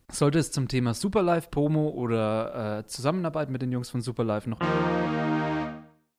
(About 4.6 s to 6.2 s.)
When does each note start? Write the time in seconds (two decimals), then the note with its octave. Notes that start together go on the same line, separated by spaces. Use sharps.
4.61 D#2 D#3 F3 A#3 D#4